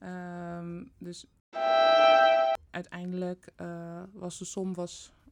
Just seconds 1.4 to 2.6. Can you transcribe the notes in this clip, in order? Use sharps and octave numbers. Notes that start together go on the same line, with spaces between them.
E5 G5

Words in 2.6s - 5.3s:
uiteindelijk was de som was